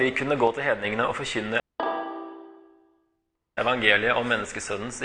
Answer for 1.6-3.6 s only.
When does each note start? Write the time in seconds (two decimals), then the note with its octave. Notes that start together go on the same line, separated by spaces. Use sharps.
1.80 E4 G4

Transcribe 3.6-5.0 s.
evangeliet om menneskesønnens